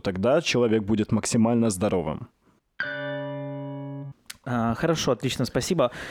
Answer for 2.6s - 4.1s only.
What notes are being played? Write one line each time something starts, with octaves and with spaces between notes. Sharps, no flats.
C#3 D5 F#6 G6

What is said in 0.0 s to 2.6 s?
Тогда человек будет максимально здоровым.